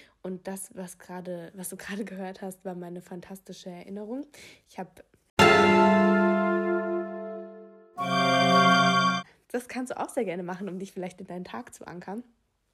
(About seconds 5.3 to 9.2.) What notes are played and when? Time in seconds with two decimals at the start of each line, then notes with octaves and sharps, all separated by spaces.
5.39 G3 F4 G#4 A4 E5 F5 A5 E6
7.98 C3 F#3 F5 C#6 D6 G6